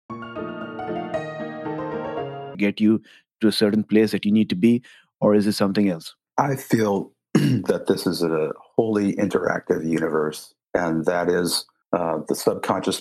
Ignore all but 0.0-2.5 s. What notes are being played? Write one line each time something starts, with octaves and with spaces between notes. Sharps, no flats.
A#2 C#6
F6
F3 A3 D#4 D#6
F6
A#2 F6
F#5
F3 A3 D#4
F5
D#3 D#5
A#3 D#4
D#3 A4
C5
A#3 D#4 A#4
C#5
C#3 F5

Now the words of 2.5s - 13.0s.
get you to a certain place that you need to be, or is it something else? I feel that this is a wholly interactive universe, and that is uh, the subconscious